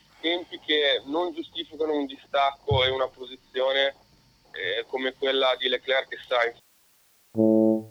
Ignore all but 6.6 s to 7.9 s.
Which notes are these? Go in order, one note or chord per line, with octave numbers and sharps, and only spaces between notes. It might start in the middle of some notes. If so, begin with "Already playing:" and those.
A2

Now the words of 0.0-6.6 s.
tempi che non giustificano un distacco e una posizione eh, come quella di Leclerc e Sainz.